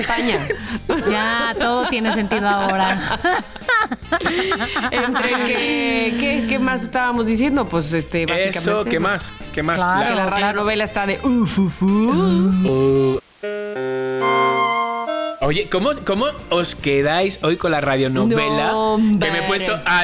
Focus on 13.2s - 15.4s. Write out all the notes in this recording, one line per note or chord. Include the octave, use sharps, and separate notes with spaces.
G#3
C3
A#3 C6
D#4 E5